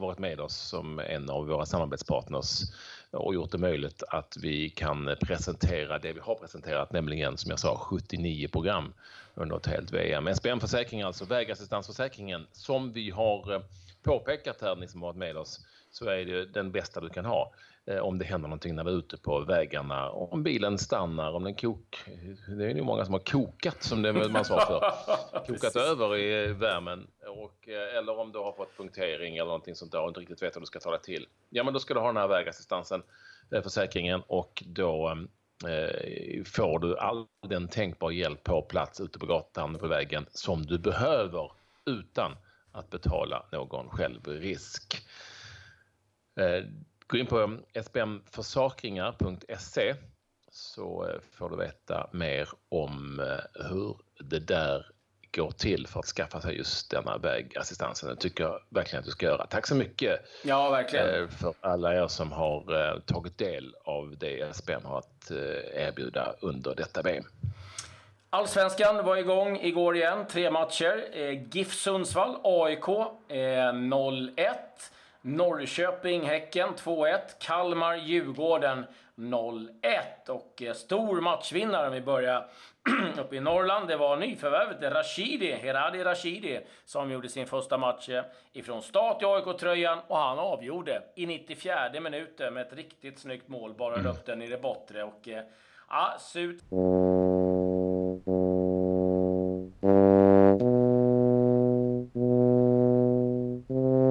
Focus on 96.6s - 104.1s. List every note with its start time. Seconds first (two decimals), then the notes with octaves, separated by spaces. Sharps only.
96.73 F#2
98.27 F#2
99.83 G2
100.61 B2
102.16 B2
103.70 C3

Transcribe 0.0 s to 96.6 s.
varit med oss som en av våra samarbetspartners och gjort det möjligt att vi kan presentera det vi har presenterat, nämligen som jag sa 79 program under ett helt VM. SBM Försäkring, alltså vägassistansförsäkringen, som vi har påpekat här, ni som har varit med oss, så är det den bästa du kan ha eh, om det händer någonting när vi är ute på vägarna. Om bilen stannar, om den kok... Det är ju många som har kokat som det man sa för. Kokat över i värmen. Och, eh, eller om du har fått punktering eller någonting sånt där och inte riktigt vet hur du ska ta det till. Ja men då ska du ha den här vägassistansen, eh, försäkringen och då eh, får du all den tänkbar hjälp på plats ute på gatan på vägen som du behöver utan att betala någon självrisk. Eh, gå in på sbmförsakringar.se så eh, får du veta mer om eh, hur det där går till för att skaffa sig just denna vägassistansen. Det tycker jag verkligen att du ska göra. Tack så mycket ja, verkligen. för alla er som har tagit del av det SBM har att erbjuda under detta VM. Allsvenskan var igång igår igen. Tre matcher. GIF Sundsvall, AIK 0-1. Norrköping, Häcken 2-1. Kalmar, Djurgården 0-1. Och eh, stor matchvinnare om vi börjar uppe i Norrland. Det var nyförvärvet Rashidi, Heradi Rashidi, som gjorde sin första match eh, ifrån start i AIK-tröjan och han avgjorde i 94 minuten med ett riktigt snyggt mål. Bara mm. upp den i det bortre. Och, eh, ja, surt